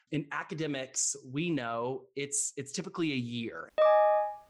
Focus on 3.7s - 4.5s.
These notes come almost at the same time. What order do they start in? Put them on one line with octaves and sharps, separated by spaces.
D#5 D6 G#5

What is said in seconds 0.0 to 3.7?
in academics we know it's it's typically a year.